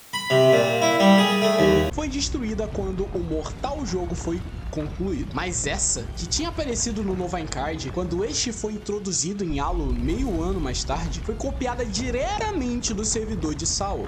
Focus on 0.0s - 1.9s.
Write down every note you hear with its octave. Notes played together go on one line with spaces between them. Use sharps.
B5
C3
A#2
E4
G3
G#4
A3
D#2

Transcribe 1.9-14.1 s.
foi destruída quando o mortal jogo foi concluído. Mas essa, que tinha aparecido no novo Encard, quando este foi introduzido em Halo meio ano mais tarde, foi copiada diretamente do servidor de Saul.